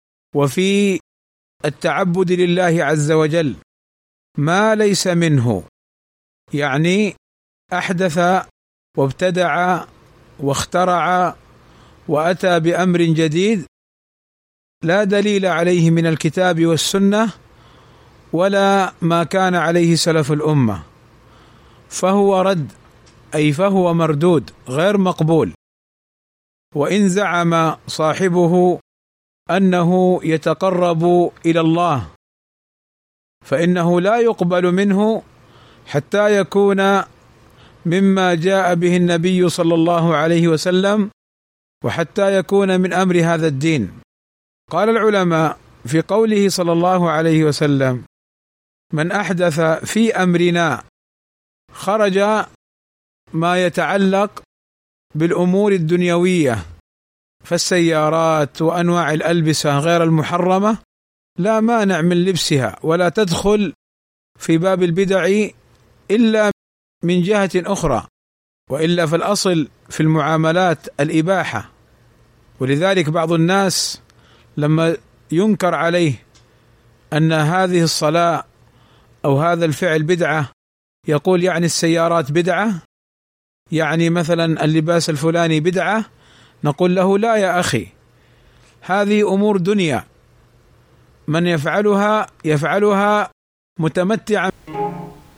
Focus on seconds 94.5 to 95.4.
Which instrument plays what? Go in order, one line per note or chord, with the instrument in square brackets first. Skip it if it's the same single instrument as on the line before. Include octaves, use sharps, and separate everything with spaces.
[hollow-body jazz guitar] D#3
[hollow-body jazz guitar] D3 F3 [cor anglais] G#4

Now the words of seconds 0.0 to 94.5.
وفي التعبد لله عز وجل ما ليس منه. يعني أحدث وابتدع واخترع وأتى بأمر جديد لا دليل عليه من الكتاب والسنة ولا ما كان عليه سلف الأمة فهو رد أي فهو مردود غير مقبول. وإن زعم صاحبه أنه يتقرب إلى الله فإنه لا يقبل منه حتى يكون مما جاء به النبي صلى الله عليه وسلم وحتى يكون من أمر هذا الدين. قال العلماء في قوله صلى الله عليه وسلم من أحدث في أمرنا خرج ما يتعلق بالأمور الدنيوية فالسيارات وأنواع الألبسة غير المحرمة لا مانع من لبسها ولا تدخل في باب البدع إلا من جهة أخرى وإلا في الاصل في المعاملات الإباحة. ولذلك بعض الناس لما ينكر عليه أن هذه الصلاة أو هذا الفعل بدعة يقول يعني السيارات بدعة؟ يعني مثلا اللباس الفلاني بدعة؟ نقول له لا يا أخي هذه أمور دنيا. من يفعلها يفعلها متمتعا